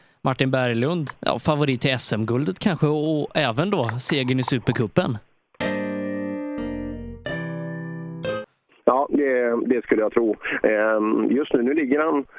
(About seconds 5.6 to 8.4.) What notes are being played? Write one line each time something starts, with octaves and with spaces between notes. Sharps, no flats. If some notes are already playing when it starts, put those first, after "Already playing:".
G#2 G3 A#3 D4 C5 D#5
F1 A#3
C3 E3 D5
A2 G#4 C5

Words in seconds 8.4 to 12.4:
Ja, det, det skulle jag tro. Ehm, just nu, nu ligger han...